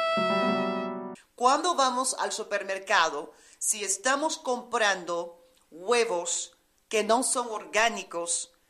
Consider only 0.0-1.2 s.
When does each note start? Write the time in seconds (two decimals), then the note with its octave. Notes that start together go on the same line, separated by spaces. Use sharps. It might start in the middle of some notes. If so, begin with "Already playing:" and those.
Already playing: E5
0.17 F#3
0.30 G3
0.42 B3
0.48 F#3
0.54 G3